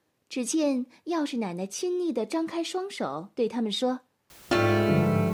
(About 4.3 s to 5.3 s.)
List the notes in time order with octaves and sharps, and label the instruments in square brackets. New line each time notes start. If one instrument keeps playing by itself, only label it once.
[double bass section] G#2 [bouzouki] G3 A3 [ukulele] F4
[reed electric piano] G2 D3 F3